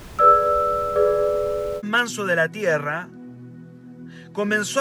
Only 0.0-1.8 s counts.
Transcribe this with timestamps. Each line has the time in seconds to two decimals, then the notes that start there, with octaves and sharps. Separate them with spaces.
0.19 G#4 B4 D5 E6
0.96 G#4 B4 D5